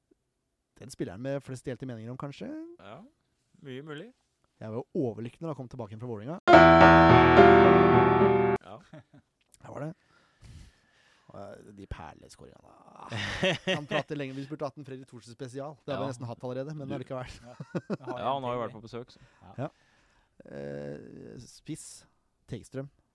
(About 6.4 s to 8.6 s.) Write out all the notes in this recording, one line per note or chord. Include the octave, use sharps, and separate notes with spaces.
F4
E2 E4
E2
B2
G3 F4
E2
B2
G3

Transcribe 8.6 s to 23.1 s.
Ja. Her var det. Eh, De perleskåringene. Han prater lenge. Vi burde hatt en Fredrik Thorsen spesial. Det har vi Ja. nesten hatt allerede, men Du- allikevel. ja, han har jo vært på besøk. Så. Eh, spiss Tegstrøm,